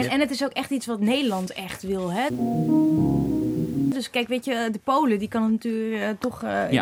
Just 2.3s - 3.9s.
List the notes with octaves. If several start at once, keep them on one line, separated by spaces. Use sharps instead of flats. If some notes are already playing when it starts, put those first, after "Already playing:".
Already playing: B2
A#3
D#3
D#4
E3
C#2
B2
D#4
B2
D#2
C#3